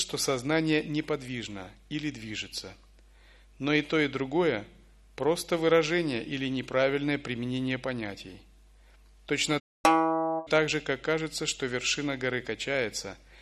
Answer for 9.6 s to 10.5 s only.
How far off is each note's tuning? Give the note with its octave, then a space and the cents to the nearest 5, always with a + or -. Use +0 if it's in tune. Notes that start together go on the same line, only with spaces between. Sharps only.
E3 -30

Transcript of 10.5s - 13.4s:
так же, как кажется, что вершина горы качается,